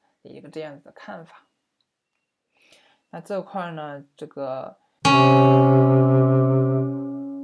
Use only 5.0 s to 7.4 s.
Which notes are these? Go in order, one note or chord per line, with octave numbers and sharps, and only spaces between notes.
C3 C#4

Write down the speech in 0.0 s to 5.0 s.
的一个这样子的看法。那这块呢，这个